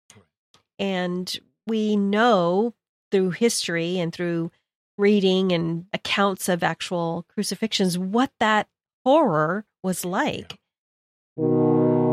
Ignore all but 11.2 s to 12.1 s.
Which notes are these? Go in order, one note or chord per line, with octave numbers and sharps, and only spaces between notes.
B2 D#3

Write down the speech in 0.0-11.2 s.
Right. And we know through history and through reading and accounts of actual crucifixions what that horror was like.